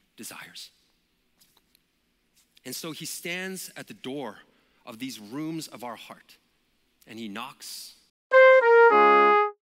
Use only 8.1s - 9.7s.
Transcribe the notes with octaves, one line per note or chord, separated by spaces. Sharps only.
C5
A#4
G#3 C#4 F4 G#4